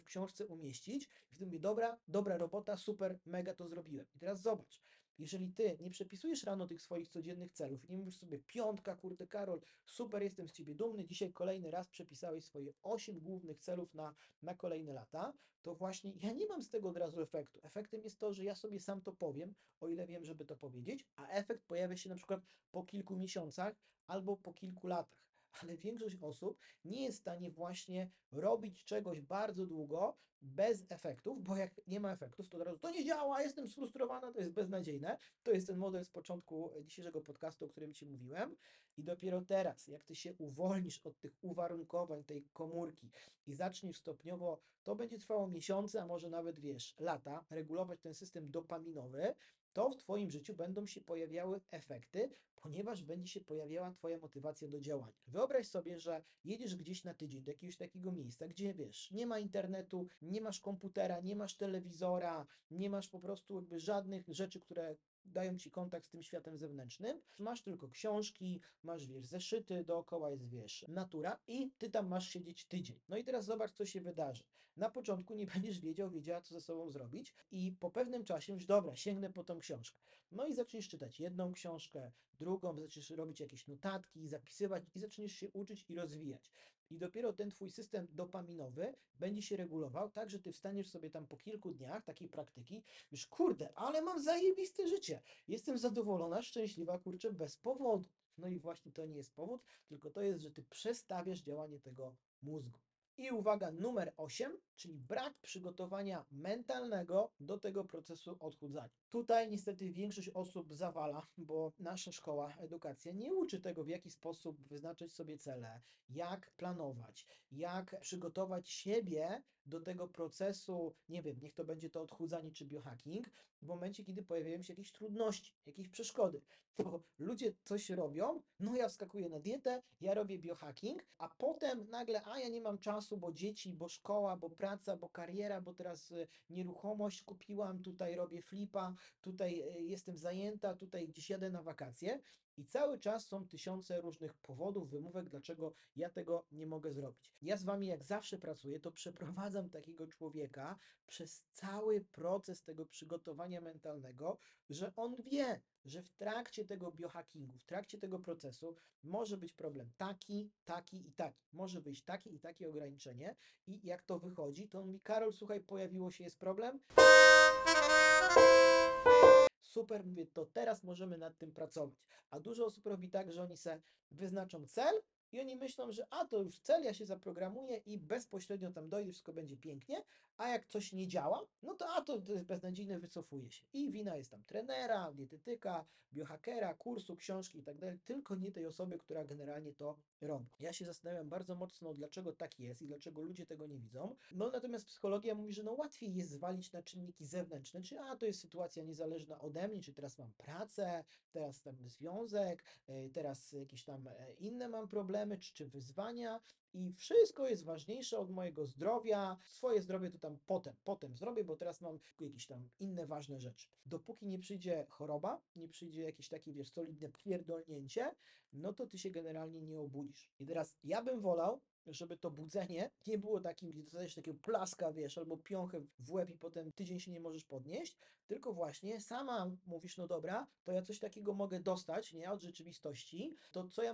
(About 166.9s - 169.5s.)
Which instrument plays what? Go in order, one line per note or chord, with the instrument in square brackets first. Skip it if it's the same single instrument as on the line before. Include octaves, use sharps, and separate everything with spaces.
[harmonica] D#4 [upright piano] C5
[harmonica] E4
D#4
D4
D#4
F#4
F4
[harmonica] E4 [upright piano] C5
[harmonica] D4 [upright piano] B4
[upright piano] C5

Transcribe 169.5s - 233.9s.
Super, mówię, to teraz możemy nad tym pracować. A dużo osób robi tak, że oni se wyznaczą cel i oni myślą, że a to już cel, ja się zaprogramuję i bezpośrednio tam dojdę, wszystko będzie pięknie, a jak coś nie działa, no to a to, to jest beznadziejne, wycofuje się. I wina jest tam trenera, dietetyka, biohackera, kursu, książki i tak dalej, tylko nie tej osoby, która generalnie to robi. Ja się zastanawiam bardzo mocno, dlaczego tak jest i dlaczego ludzie tego nie widzą. No natomiast psychologia mówi, że no łatwiej jest zwalić na czynniki zewnętrzne, czy a to jest sytuacja niezależna ode mnie, czy teraz mam pracę, teraz tam związek, e, teraz jakieś tam e, inne mam problemy, czy, czy wyzwania i wszystko jest ważniejsze od mojego zdrowia. Swoje zdrowie to tam potem, potem zrobię, bo teraz mam jakieś tam inne ważne rzeczy. Dopóki nie przyjdzie choroba, nie przyjdzie jakieś takie, wiesz, solidne pierdolnięcie, no to ty się generalnie nie obudzisz. I teraz ja bym wolał, żeby to budzenie nie było takim, gdzie dostajesz takiego plaska, wiesz, albo piąchę w łeb i potem tydzień się nie możesz podnieść, tylko właśnie sama mówisz, no dobra, to ja coś takiego mogę dostać, nie, od rzeczywistości, to co ja